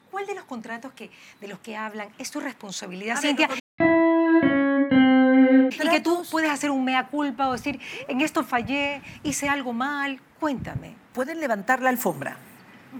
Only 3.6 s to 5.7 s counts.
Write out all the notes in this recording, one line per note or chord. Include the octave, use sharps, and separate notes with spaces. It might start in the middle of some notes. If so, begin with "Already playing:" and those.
E4
C#4
C4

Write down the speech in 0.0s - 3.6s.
¿Cuál de los contratos que, de los que hablan es tu responsabilidad, Cintia?